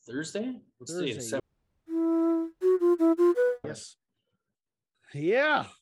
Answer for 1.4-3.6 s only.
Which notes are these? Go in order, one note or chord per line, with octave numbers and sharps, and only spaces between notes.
E4
F#4
F4
E4
F4
B4